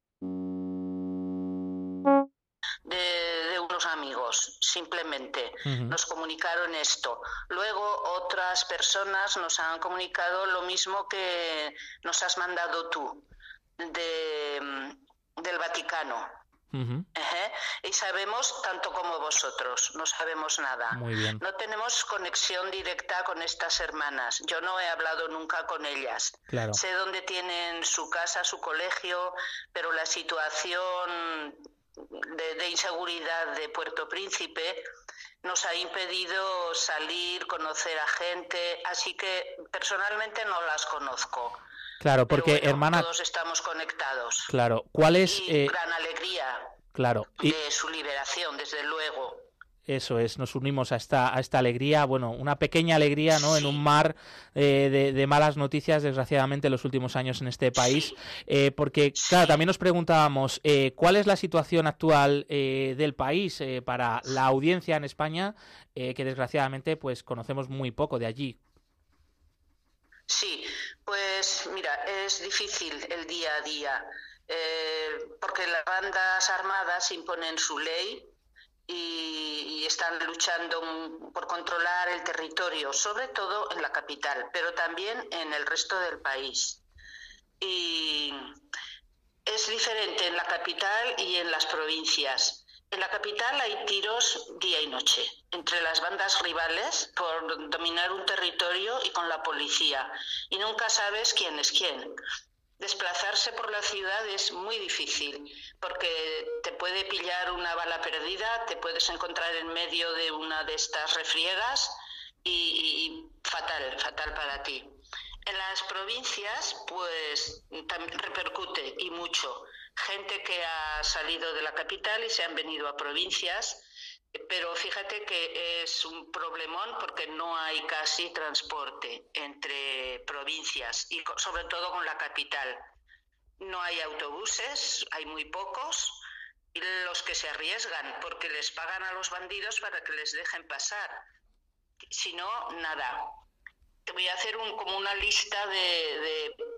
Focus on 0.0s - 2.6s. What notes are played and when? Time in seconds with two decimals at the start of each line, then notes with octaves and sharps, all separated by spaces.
0.22 F#2
2.06 C#4